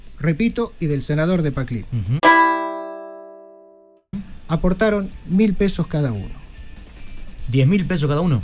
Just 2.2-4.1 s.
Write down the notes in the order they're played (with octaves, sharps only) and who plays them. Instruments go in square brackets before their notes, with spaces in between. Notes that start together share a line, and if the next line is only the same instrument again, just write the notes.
[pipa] G3 E4